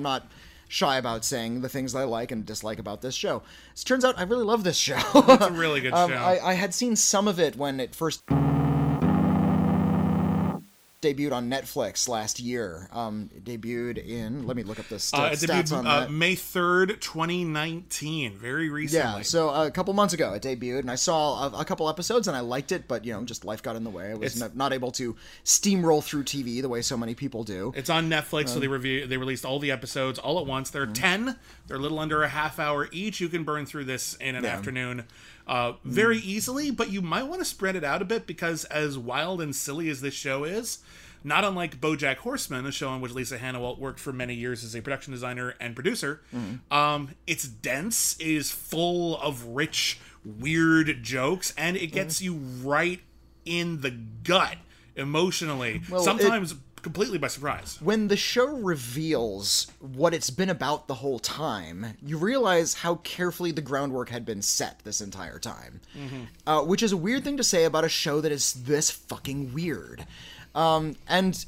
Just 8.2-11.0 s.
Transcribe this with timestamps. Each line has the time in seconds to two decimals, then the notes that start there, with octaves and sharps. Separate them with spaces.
8.30 D#2 C#3
9.02 E2 G2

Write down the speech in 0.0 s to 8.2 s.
not shy about saying the things I like and dislike about this show. It turns out I really love this show. It's a really good Um, show. I, I had seen some of it when it first